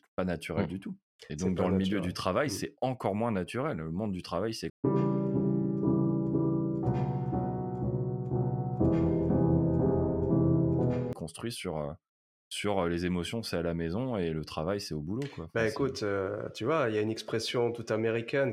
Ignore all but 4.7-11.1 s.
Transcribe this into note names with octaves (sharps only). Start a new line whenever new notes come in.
C#3 E3 G3
C#3 E3 G3
C#3 E3 G3
C#3 E3 G3
C#2 B2 F#3
C#2 B2 F#3
C#2 B2 F#3
C#2 B2 F#3
F1 E2 C3 E3 G#3
F1 E2 C3 E3 G#3
F1 E2 C3 E3 G#3
F1 E2 C3 E3 G#3
B2 G#3 B3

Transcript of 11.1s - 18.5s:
construit sur, euh, sur les émotions, c'est à la maison et le travail, c'est au boulot, quoi. Enfin, Bah c'est- écoute, euh, tu vois, il y a une expression toute américaine